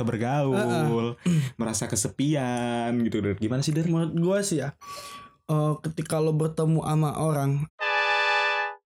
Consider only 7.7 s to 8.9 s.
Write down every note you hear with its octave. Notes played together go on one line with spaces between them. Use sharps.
G#4 B4 D5 G#5 A5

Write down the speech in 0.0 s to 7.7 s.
bergaul merasa kesepian gitu der gimana sih der menurut gua sih ya eh, ketika lo bertemu sama orang